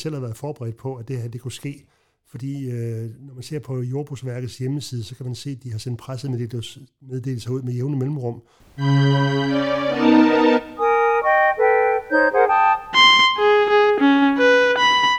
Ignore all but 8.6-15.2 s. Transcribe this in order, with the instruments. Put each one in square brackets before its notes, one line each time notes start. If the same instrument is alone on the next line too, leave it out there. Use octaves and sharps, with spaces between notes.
[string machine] C#3 B5 G6
C#4 D5
B3 D#4 A#4 A5
[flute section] A#4 G#5 D#6
D#5 G5 C#6
A4 B4 G5
D#4 C5 C#5 G6
G#4 A#4 C5 F#5
G5 A5 D#6
[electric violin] C6
G#4
G#4
C#4
B4
B5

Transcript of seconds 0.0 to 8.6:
selv har været forberedt på, at det her det kunne ske. Fordi øh, når man ser på Jordbrugsværkets hjemmeside, så kan man se, at de har sendt pressemeddelelser ud med jævne mellemrum,